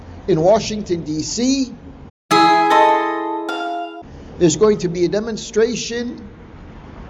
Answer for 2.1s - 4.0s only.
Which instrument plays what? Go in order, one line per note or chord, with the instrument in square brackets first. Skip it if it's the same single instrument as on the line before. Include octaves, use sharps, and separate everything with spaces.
[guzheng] E4 G#4 [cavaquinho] E5
[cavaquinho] A4 D#5 C6
F5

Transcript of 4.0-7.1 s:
there's going to be a demonstration